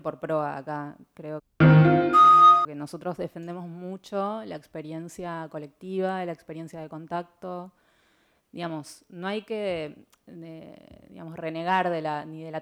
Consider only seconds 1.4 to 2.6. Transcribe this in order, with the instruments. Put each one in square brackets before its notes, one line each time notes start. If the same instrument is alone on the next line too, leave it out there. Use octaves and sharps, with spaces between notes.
[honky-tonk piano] D#3 C4
F4
[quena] D#6